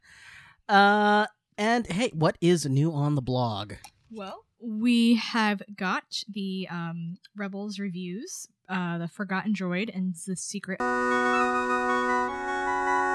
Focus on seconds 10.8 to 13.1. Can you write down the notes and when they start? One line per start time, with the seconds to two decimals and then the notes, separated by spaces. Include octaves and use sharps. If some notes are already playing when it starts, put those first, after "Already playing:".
Already playing: B3 F#4
11.11 C#6
11.25 C#6
11.32 E6
11.40 D#6
11.54 D#6
11.69 D#6
11.88 C#6
12.08 B5
12.28 C#4 F#4 C#6
12.47 C#6
12.67 B5
12.86 B5